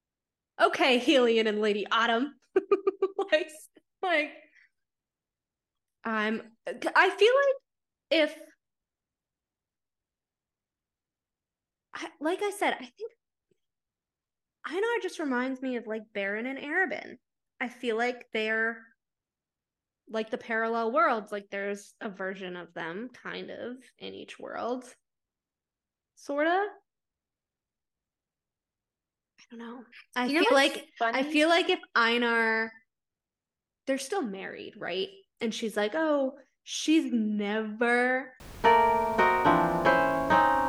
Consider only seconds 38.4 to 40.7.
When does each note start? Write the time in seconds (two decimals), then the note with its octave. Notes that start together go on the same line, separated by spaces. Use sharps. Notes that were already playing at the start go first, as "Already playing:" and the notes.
38.64 A3 A#3 A#4 D5
39.18 C4 F#4 A#4 D#5
39.45 E3 F3 C4 D4
39.85 C#4 E4 C5
40.30 C4 C#4 D#4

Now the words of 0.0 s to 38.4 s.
Okay Helion and Lady Autumn. Like like I'm I feel like if I, like I said, I think I know it just reminds me of like Beron and Arobynn. I feel like they're like the parallel worlds. Like there's a version of them kind of in each world. Sorta. I don't know. I You feel what's like I funny? feel like if Einar, they're still married, right? And she's like, oh, she's never